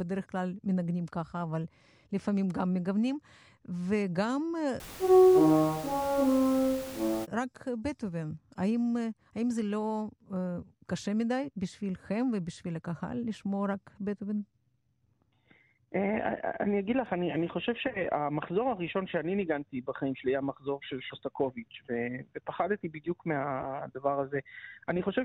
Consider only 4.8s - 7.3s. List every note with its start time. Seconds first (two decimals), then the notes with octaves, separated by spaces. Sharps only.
5.01 F#4
5.35 D#3
5.84 C#4
6.21 C4
6.95 A2